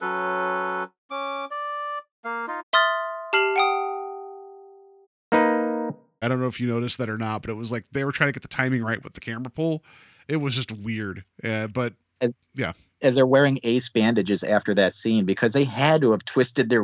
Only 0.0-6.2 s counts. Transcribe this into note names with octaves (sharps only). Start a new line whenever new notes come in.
F#3 C#4 A4 B4
C#4 D6
D5
A#3 F5
D#4 F4
E5 C6 D#6 F6 A6
G4 A5 F6 C7 E7 F#7
F#5 G5 D#6
A#3 D#4 B4